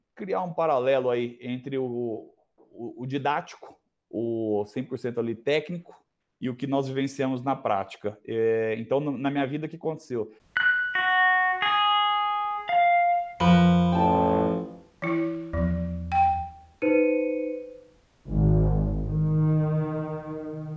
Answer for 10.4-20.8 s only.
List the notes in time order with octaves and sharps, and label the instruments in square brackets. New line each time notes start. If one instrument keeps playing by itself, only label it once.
[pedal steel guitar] F#6
F#4
G#4
F5
[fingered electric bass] F2 [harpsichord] F3 [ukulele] A#4 B4 B5
[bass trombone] A1 [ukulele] G5 A5
[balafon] E3 E4
[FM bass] E2 [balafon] F3
[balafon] G5
[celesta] D#4 B4 C5 C#7 D#7
[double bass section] G#1
D#3